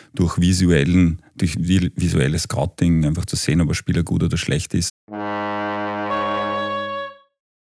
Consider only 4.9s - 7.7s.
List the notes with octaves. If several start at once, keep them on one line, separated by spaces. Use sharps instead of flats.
G#2
C#5